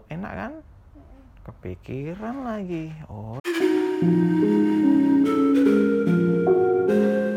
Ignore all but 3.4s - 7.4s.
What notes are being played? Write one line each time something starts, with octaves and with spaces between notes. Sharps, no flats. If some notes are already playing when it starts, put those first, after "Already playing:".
F4
E4
D#4 F#4
F3
G#3
C#4
C#4 A4
B4
G#3 A#4
F3 A#4
F#4
G#3 C5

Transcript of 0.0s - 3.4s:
enak kan? Kepikiran lagi. Oh